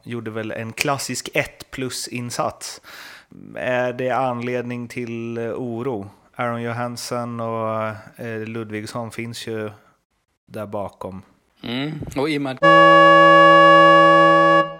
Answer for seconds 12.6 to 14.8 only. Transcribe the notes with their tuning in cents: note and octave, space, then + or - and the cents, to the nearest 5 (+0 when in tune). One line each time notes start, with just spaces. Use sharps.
E3 -10 C#5 +30